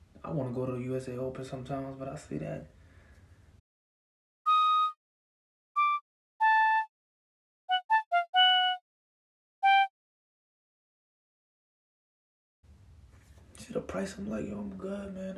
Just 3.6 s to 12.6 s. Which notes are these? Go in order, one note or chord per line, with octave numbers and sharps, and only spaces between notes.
D#6
D6
A5
F#5
A5
F5
F#5
G5